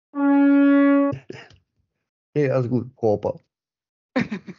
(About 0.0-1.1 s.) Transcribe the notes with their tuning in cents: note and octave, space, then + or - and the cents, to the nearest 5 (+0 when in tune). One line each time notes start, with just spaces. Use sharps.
C#4 +25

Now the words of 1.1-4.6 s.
nee, alles gut, Hopper.